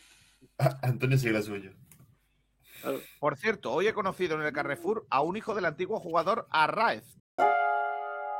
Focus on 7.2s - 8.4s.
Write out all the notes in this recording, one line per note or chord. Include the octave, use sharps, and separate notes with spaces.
G#4 D5 F5 F#5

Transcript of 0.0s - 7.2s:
Antonio sigue la suya. Por cierto, hoy he conocido en el Carrefour a un hijo del antiguo jugador Arraez,